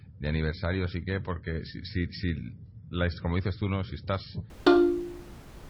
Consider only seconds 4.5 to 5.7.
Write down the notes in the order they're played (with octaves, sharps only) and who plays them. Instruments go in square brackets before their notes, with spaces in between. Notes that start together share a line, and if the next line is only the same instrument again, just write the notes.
[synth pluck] D4 F4